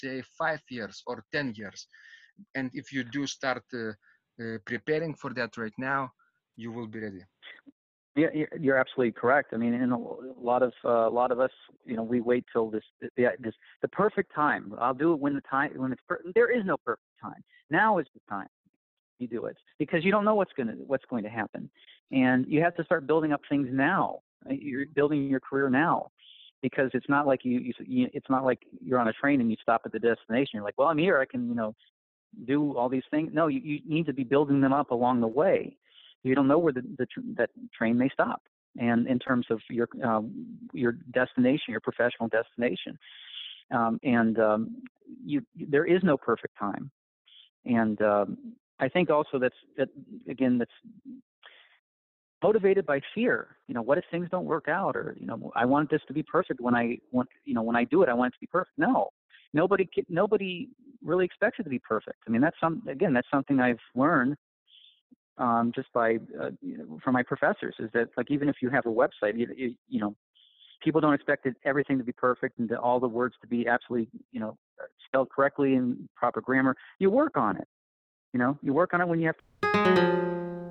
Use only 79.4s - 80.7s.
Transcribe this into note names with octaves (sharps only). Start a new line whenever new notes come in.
G#4
G#3
F#3
F3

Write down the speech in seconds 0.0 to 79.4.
say 5 years or 10 years and if you do start uh, uh, preparing for that right now, you will be ready. Yeah, you're absolutely correct. I mean, in a lot of uh, a lot of us, you know, we wait till this, this the perfect time. I'll do it when the time when it's per- there is no perfect time. Now is the time you do it because you don't know what's to what's going to happen, and you have to start building up things now. You're building your career now because it's not like you, you, you it's not like you're on a train and you stop at the destination. You're like, well, I'm here. I can you know do all these things. No, you, you need to be building them up along the way. You don't know where the, the tr- that train may stop, and in terms of your um, your destination, your professional destination, um, and um, you there is no perfect time. And um, I think also that's that again that's motivated by fear. You know, what if things don't work out, or you know, I want this to be perfect when I want you know when I do it, I want it to be perfect. No, nobody nobody really expects it to be perfect. I mean, that's some again, that's something I've learned um, just by uh, you know, from my professors is that like even if you have a website, you, you, you know, people don't expect it, everything to be perfect and to, all the words to be absolutely you know spelled correctly and proper grammar. You work on it. You know, you work on it when you have